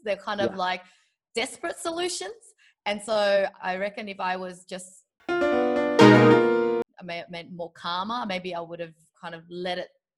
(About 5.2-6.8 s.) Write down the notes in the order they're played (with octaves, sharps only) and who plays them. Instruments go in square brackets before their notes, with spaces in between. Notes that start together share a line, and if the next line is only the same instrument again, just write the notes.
[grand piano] F4
D4
B3
D4
[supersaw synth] B2 G#3 D#4 A#4 [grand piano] B3
[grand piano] A#3
F4